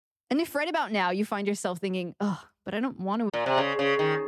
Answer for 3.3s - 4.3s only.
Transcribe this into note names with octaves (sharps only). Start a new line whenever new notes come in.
A#2
C3
C#3
C#3
D#3